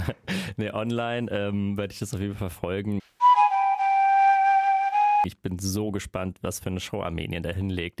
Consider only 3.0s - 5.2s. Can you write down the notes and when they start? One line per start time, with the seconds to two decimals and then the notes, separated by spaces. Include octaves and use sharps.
3.21 B5
3.36 G#5
3.50 G5
3.78 G5
4.92 G#5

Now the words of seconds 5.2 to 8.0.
Ich bin so gespannt, was für eine Show Armenien da hinlegt.